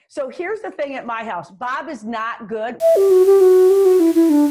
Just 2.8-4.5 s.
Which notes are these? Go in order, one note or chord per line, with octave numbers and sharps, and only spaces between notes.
E5
G4
F#4
G4
F#4
G4
F#4
E4
E4
D4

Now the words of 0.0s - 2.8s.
So here's the thing at my house Bob is not good.